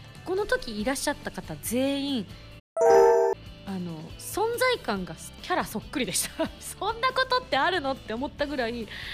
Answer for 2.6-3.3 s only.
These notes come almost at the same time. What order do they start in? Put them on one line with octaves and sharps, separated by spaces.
E5 A#4 G5 G4 A5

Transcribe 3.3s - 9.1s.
あの存在感がキャラそっくりでした。そんなことってあるのって思ったぐらい